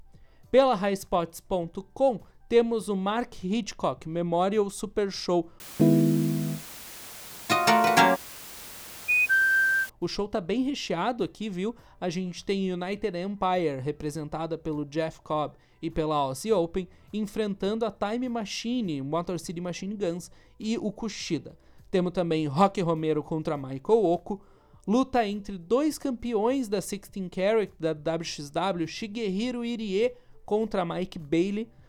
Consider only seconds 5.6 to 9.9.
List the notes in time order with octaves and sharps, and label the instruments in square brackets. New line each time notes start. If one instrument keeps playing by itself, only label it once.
[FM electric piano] D#3 G#3 B3 E4
[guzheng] F4 F#4 D#5
A3 F4 F#4 A#4 D5 F#5
F#4 B4
F#3 A#3 C#4 G4 C5 F5
[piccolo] D#7
G6